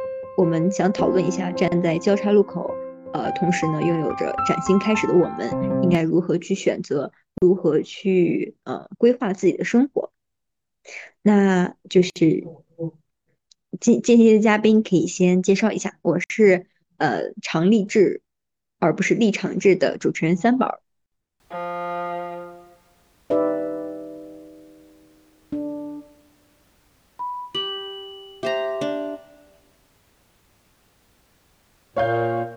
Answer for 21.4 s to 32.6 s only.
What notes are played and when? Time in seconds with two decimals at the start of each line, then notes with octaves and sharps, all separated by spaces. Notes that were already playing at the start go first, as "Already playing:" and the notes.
21.50 F3
23.30 D#4 G4 B4 D5 E5
25.52 D4
27.19 B5
27.55 G4 F#7
28.43 G4 C5 E5 A#5
28.81 D4
31.96 A#2 C#5 F5 G6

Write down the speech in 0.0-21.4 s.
我们想讨论一下，站在交叉路口，呃，同时呢拥有着崭新开始的我们，应该如何去选择？如何去呃规划自己的生活？那就是今今天的嘉宾可以先介绍一下，我是呃常立志而不是立场志的主持人三宝。